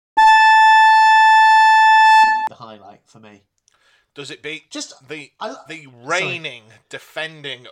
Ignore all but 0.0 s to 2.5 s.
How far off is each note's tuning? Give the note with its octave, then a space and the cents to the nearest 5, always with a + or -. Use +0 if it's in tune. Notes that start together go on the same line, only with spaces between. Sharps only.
A5 -5